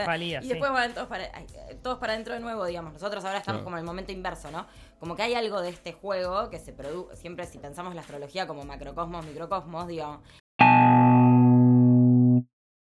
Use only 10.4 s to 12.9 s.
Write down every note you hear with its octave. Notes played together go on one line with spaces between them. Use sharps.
B2 G#5 A5